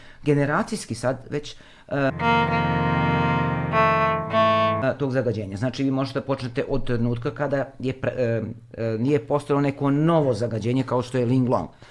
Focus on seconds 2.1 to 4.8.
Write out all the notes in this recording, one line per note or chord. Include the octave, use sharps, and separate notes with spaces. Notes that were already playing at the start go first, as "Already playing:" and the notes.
Already playing: F2 C3 D#3
A#3
A#3
A3
G#2 E3 A3